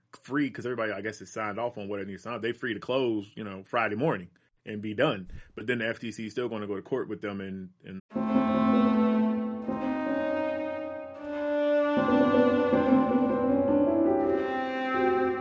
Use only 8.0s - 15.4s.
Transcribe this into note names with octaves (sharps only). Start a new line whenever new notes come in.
A3 C4
C4
C4
B3
C4 D#4
C#4
D4
C4
B3
C4
B3
C4
C4
B3
C4
C#4
D4
E4
G4
C4 G4
G4
F#4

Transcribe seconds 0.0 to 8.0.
free because everybody, I guess, is signed off on what it needs to sign. They free to close, you know, Friday morning and be done. But then the FTC is still going to go to court with them in in